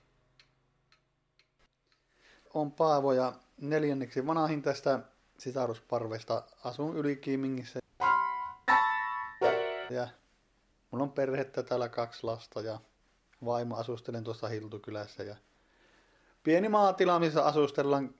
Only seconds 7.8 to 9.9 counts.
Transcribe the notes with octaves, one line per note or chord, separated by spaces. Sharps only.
F#5 B5 C6 F6
A5 B5 C#6 E6 A6 A#6
F#4 A#4 C5 D5 E5 F#5